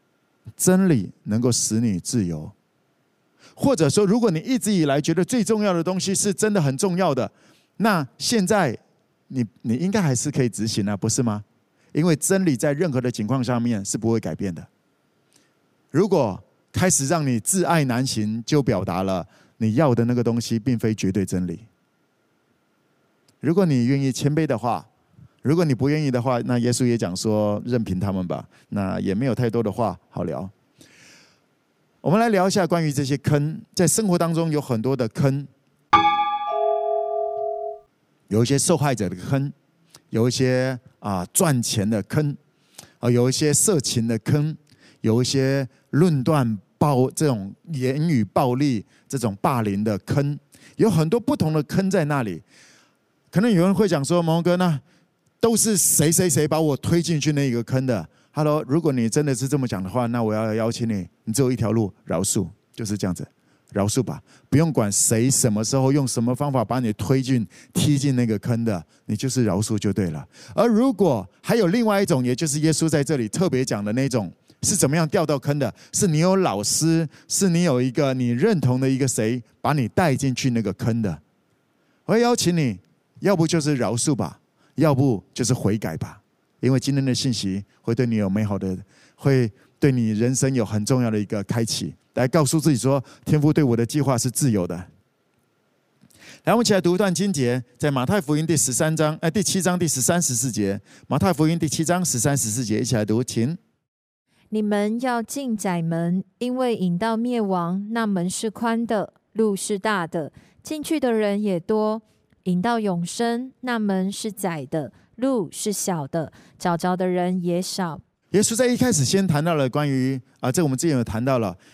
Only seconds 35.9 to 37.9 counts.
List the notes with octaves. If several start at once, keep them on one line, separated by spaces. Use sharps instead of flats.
G#5 D6 C#7
G#4 E5 F5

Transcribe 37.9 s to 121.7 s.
有一些受害者的坑，有一些啊赚钱的坑，啊有一些色情的坑，有一些论断暴这种言语暴力这种霸凌的坑，有很多不同的坑在那里。可能有人会讲说，毛哥呢？都是谁谁谁把我推进去那一个坑的？Hello，如果你真的是这么讲的话，那我要邀请你，你只有一条路，饶恕，就是这样子，饶恕吧，不用管谁什么时候用什么方法把你推进、踢进那个坑的，你就是饶恕就对了。而如果还有另外一种，也就是耶稣在这里特别讲的那种，是怎么样掉到坑的？是你有老师，是你有一个你认同的一个谁把你带进去那个坑的？我要邀请你，要不就是饶恕吧。要不就是悔改吧，因为今天的信息会对你有美好的，会对你人生有很重要的一个开启。来告诉自己说，天父对我的计划是自由的。来，我们一起来读一段经节，在马太福音第十三章，哎，第七章第十三十四节。马太福音第七章十三十四节，一起来读，请。你们要进窄门，因为引到灭亡，那门是宽的，路是大的，进去的人也多。引到永生，那门是窄的，路是小的，找着的人也少。耶稣在一开始先谈到了关于啊，这我们之前有谈到了，